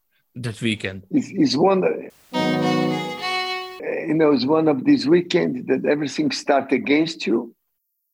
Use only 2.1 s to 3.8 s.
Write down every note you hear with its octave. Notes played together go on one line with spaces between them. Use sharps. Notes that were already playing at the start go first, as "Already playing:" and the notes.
G#2 D#3 F#3 B3 D#4
F#4
G#4
F#4